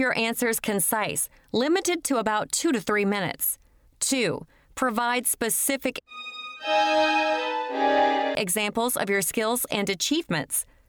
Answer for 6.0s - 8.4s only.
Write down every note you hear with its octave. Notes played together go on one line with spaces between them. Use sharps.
D#6
D#4 D#5 G#5 D#6 E6 G6
B4 A5
C#4 D#4 G4 G#4 A#4 D5